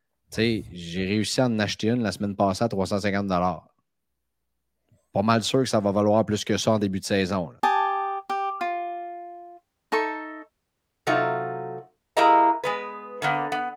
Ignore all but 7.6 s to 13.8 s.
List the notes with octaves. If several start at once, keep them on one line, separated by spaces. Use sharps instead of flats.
G4 G#5 A5 D#6
G4
F4
D#4 A4 E5 C#6
C3 F#3 A3 D#4 F4
G#3 A#3 E4 G4 D#5 A#5
G#3 B3 B4
D3 A#3 B3
B3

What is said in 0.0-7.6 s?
j'ai réussi à en acheter une la semaine passée à 350 Pas mal sûr que ça va valoir plus que ça en début de saison.